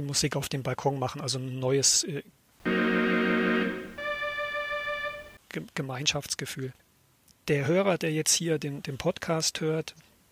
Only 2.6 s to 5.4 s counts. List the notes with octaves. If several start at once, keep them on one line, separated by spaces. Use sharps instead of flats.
F#3 A#3 C4 D#4
D5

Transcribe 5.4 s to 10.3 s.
Gemeinschaftsgefühl. Der Hörer, der jetzt hier den, den Podcast hört,